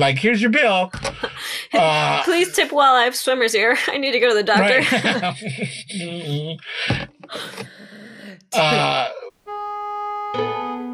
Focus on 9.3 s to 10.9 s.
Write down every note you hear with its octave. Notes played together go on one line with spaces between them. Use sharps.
G#4
B3 A4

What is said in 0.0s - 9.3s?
Like here's your bill. Uh, Please tip while I have swimmers here. I need to go to the doctor. Right. Uh,